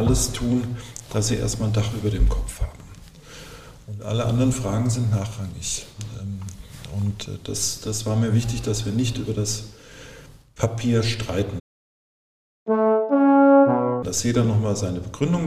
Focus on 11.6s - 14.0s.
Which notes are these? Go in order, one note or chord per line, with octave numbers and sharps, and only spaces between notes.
A3
C#4
B2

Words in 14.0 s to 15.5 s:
dass jeder nochmal seine Begründung